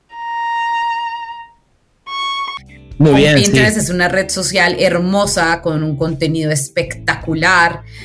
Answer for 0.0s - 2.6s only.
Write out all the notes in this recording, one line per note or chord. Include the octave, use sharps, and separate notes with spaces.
A#5
C#6